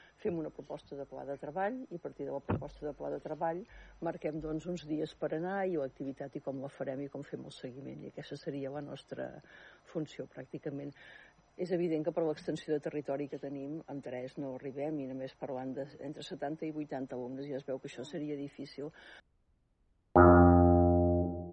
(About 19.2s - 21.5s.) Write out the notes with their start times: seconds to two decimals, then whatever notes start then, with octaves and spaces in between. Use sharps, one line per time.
20.16 F2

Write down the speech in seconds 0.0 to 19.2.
fem una proposta de pla de treball i a partir de la proposta de pla de treball marquem doncs, uns dies per anar i l'activitat i com la farem i com fem el seguiment. I aquesta seria la nostra funció pràcticament és evident que per l'extensió de territori que tenim, amb tres no arribem i només parlant de, entre 70 i 80 alumnes ja es veu que això seria difícil,